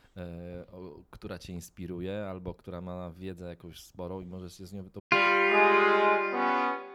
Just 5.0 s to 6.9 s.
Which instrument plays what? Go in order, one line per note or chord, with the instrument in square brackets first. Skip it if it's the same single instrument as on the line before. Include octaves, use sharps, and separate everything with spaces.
[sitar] G3 [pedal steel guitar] F4
[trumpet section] G#3
B3 C#4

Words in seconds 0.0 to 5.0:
e, która cię inspiruje albo która ma wiedzę jakąś sporą i możesz się z nią tą